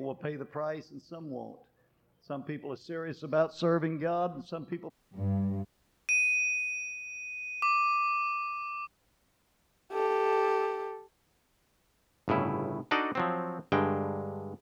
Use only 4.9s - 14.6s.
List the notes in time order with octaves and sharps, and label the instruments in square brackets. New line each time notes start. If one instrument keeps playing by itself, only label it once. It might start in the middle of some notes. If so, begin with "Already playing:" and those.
[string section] G2
[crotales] D#7
D6
[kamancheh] G4 A4
[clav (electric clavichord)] G1 A2 C#3 E4
D4 D#4 F#4 A4 D5 D#5
F3 F#3 C4
G2 D3 G#3 G5